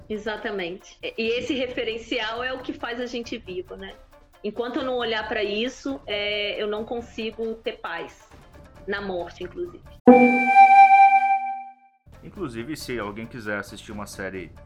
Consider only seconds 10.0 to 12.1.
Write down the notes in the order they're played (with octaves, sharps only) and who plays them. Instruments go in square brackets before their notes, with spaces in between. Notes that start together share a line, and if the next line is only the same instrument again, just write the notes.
[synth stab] B3 [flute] G5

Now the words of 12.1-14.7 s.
Inclusive, se alguém quiser assistir uma série